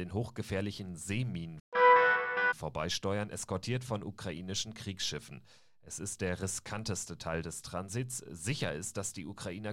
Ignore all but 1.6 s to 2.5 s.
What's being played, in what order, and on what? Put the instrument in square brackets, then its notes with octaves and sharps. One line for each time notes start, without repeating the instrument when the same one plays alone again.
[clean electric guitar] E4 G4 [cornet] B4
[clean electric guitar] F#4 A4
G4 B4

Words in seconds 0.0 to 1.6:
den hochgefährlichen Seeminen